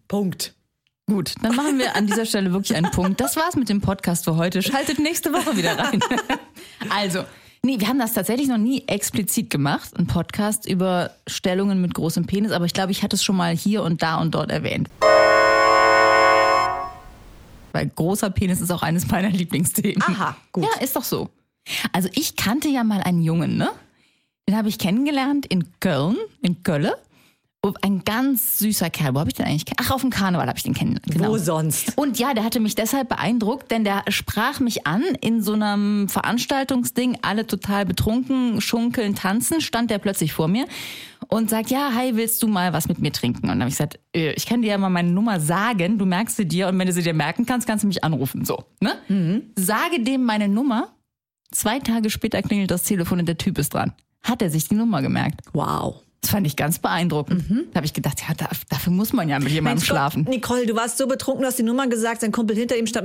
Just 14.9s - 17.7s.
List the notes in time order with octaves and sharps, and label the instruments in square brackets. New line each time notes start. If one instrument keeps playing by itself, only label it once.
[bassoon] A2 [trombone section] C#3 F#4 [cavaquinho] D#5 [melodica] C6